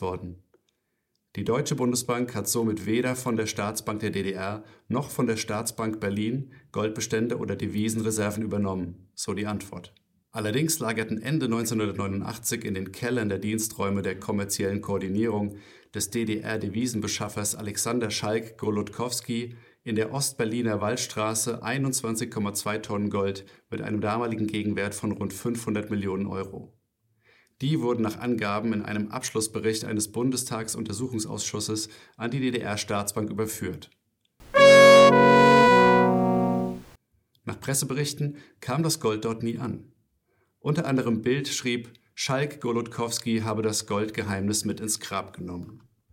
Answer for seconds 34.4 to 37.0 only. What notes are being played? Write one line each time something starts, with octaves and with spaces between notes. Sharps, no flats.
C#3 F#3 A#3 C#5
B4
B2 F#3 A#3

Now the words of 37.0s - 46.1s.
Nach Presseberichten kam das Gold dort nie an. Unter anderem Bild schrieb, Schalk Golodkowski habe das Goldgeheimnis mit ins Grab genommen.